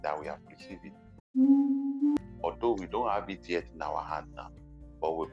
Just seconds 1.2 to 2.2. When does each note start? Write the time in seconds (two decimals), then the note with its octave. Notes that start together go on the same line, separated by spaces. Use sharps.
1.35 C4
1.44 C#4
2.01 D4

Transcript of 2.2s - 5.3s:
although we don't have it yet in our hand now, but we